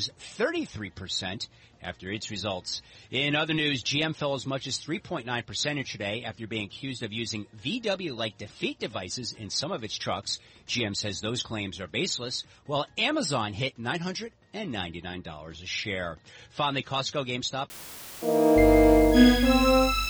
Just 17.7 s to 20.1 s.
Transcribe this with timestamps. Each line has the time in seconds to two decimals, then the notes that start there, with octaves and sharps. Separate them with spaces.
18.23 E3 A#3 D#4
18.56 G1 C7
19.10 B3 G#6
19.43 C4 E6